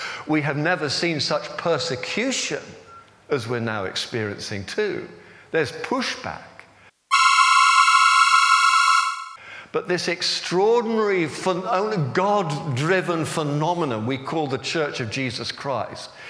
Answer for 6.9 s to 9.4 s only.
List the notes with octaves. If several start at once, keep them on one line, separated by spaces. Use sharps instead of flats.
C6 C#6 E6 F6